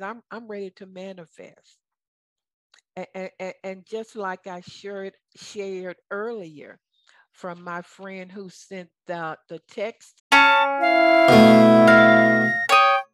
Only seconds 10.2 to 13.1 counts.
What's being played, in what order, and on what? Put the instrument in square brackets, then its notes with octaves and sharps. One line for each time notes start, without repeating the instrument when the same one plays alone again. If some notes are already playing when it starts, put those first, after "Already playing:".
[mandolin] C#4 C#6 [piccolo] A5
[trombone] E4 [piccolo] F5
[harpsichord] B2 A3
[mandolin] F5 [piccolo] A#6
[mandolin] C#5 D#6 [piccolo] G5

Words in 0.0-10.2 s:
I'm, I'm ready to manifest. And, and, and just like I shared, shared earlier, from my friend who sent the, the text